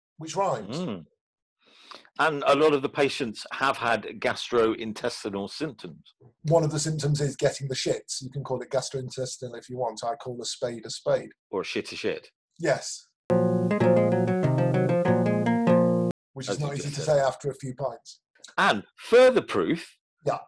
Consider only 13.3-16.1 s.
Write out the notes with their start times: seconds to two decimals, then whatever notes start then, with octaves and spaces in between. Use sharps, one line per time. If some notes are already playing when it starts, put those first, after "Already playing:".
Already playing: A#2 F3 F#3
13.71 G#3
13.80 A#2 F3 F#3
13.96 G#3
14.12 F#3
14.28 F#3
14.43 C3 D#3
14.58 F3
14.74 F#3
14.89 F3
15.05 A#2 F3 F#3
15.26 G#3
15.46 A#3
15.67 A#2 F3